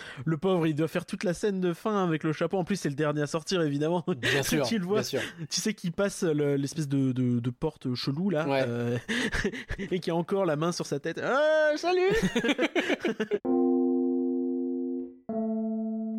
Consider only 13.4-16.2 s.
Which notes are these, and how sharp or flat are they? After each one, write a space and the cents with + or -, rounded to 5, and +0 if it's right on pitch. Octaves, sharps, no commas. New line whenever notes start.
C4 -15 F4 +5 A#4 +0
A3 +0 E5 +40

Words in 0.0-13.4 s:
le pauvre il doit faire toute la scène de fin avec le chapeau. En plus c'est le dernier à sortir évidemment. Bien sûr. tu le vois, bien sûr. tu sais qu'il passe le- l'espèce de, de, de porte chelou là, Ouais. euh, et qui a encore la main sur sa tête. Ah, salut.